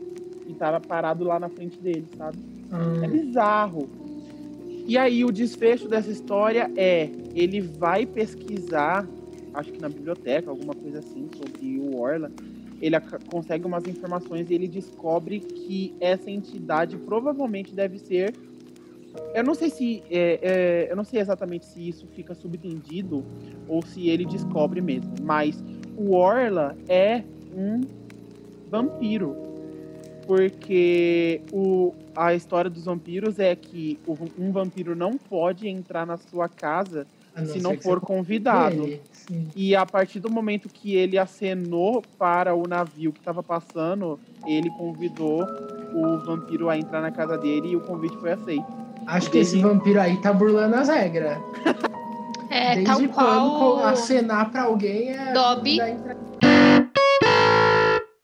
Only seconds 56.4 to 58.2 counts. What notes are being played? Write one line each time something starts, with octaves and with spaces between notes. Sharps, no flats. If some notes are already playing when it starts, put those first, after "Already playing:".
B3 D4
C#5
A4 B4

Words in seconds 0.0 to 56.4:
E tava parado lá na frente dele, sabe? É Hum, bizarro. E aí o desfecho dessa história é ele vai pesquisar, acho que na biblioteca, alguma coisa assim, sobre o Orla. Ele consegue umas informações e ele descobre que essa entidade provavelmente deve ser. Eu não sei se. é, é, eu não sei exatamente se isso fica subentendido ou se ele descobre mesmo. Mas o Orla é um vampiro. Porque o, a história dos vampiros é que o- um vampiro não pode entrar na sua casa a se não for convidado. ele. E a partir do momento que ele acenou para o navio que estava passando, ele convidou o vampiro a entrar na casa dele e o convite foi aceito. Acho que esse vampiro aí tá burlando as regras. É, Desde tal quando qual acenar pra alguém é Dobby.